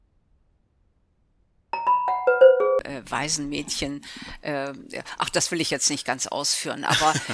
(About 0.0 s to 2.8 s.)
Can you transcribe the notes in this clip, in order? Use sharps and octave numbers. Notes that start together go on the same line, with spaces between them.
A#5
B5
F#5
B4
C5
G#4